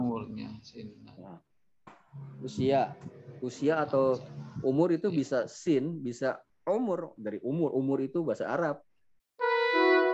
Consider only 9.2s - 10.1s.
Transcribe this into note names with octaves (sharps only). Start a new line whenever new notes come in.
A#4 B4
E4 F#4